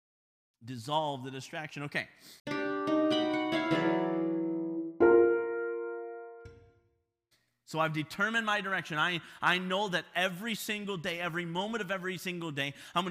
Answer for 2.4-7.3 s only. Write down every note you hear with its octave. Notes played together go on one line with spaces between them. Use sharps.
D4 G4
D#4
F#4 G5 B5
F#5
E4 C#5 F5
E3 F#3 G#4 D5
F4 A#4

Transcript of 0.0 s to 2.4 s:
Dissolve the distraction. Okay,